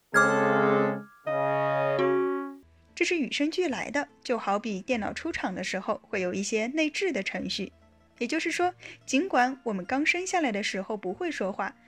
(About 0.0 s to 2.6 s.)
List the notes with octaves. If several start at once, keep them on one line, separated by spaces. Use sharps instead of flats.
C#3 G#3 C4 A4 D6 F6 G#6
C#3 D#5
C#4 F#4